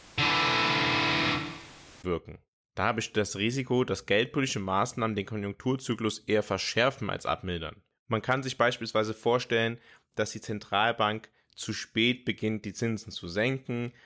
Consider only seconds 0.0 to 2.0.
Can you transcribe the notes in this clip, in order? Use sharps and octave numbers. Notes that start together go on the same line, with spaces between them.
D3 E3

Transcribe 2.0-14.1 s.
wirken. Da besteht das Risiko, dass geldpolitische Maßnahmen den Konjunkturzyklus eher verschärfen als abmildern. Man kann sich beispielsweise vorstellen, dass die Zentralbank zu spät beginnt, die Zinsen zu senken